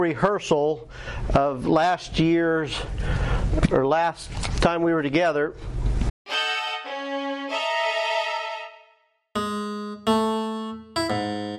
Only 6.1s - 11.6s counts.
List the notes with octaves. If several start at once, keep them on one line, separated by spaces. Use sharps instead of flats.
A4 D#5 F#5 E6 G6
C#4
A4 D#5 E5 A#5
G#3
A3
E4
G#2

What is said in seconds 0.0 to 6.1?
rehearsal of last year's or last time we were together.